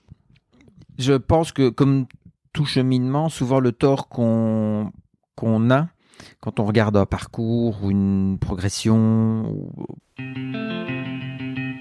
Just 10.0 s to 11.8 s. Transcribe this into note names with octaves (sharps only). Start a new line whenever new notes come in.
C3
C3
A3
F3
C3
C3
C3
C3
C3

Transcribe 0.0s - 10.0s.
Je pense que comme tout cheminement, souvent le tort qu'on qu'on a quand on regarde un parcours ou une progression,